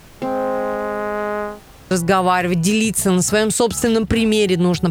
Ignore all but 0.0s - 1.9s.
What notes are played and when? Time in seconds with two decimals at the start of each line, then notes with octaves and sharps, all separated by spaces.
0.22 G#3 C4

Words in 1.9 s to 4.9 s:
разговаривать, делиться на своем собственном примере нужно